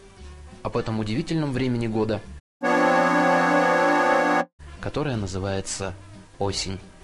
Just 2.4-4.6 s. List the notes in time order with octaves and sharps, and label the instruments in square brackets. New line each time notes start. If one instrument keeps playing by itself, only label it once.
[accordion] F3 B3 C4 D4 C#5